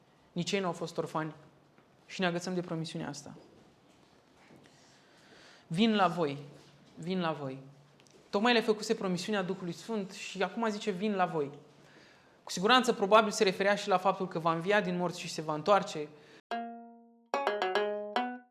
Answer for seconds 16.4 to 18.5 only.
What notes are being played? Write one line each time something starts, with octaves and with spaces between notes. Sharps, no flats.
A#3
C#4
G#3
F#3
G#3
B3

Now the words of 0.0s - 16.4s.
nici ei nu au fost orfani și ne agățăm de promisiunea asta. Vin la voi, vin la voi. Tocmai le făcuse promisiunea Duhului Sfânt și acum zice vin la voi. Cu siguranță probabil se referea și la faptul că va învia din morți și se va întoarce.